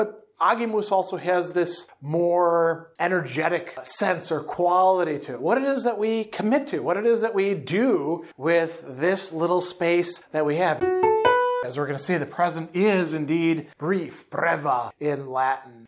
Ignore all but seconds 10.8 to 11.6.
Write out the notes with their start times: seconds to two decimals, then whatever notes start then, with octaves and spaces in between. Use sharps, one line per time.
10.81 F#4
11.03 A4
11.25 B4